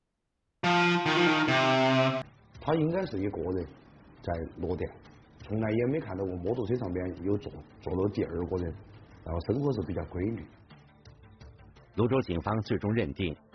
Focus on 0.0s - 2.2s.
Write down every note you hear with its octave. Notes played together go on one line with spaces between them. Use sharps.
F3
D#3
F3
D#3
C3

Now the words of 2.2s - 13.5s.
他应该是一个人在落店，从来也没看到过摩托车上边有坐坐了第二个人，然后生活是比较规律。泸州警方最终认定，